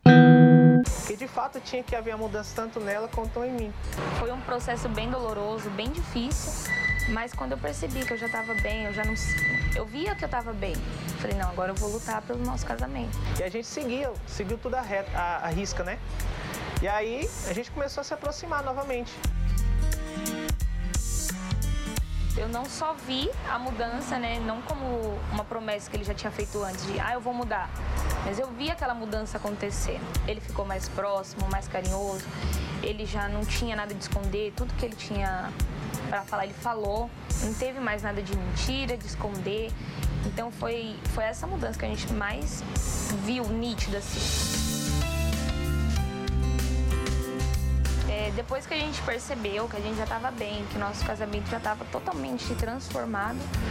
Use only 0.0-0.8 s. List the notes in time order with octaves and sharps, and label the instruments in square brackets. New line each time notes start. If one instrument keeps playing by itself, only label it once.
[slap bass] D#3 E3 [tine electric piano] B3 G6